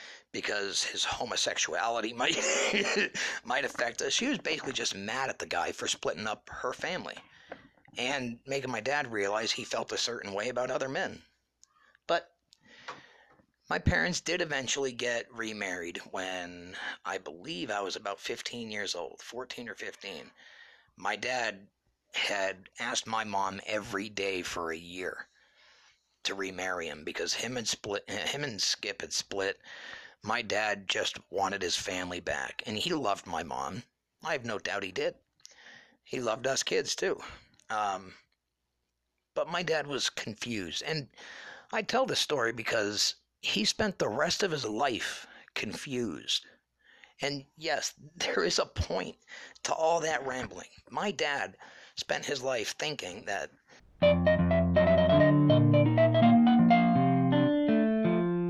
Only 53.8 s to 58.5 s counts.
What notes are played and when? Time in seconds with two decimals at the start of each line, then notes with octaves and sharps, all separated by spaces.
54.02 F2 D5
54.27 D#5
54.39 F2
54.51 E5
54.76 F#3 D#5
54.87 E5
54.98 D#5
55.09 D3 E5
55.20 D#5
55.49 A#2 D#5
55.74 D5
55.86 D#4
55.98 E5
56.14 E5
56.22 A#3 F5
56.47 F#5
56.59 F3
56.70 F5
56.95 C3
57.32 D4
57.68 A3
58.05 F3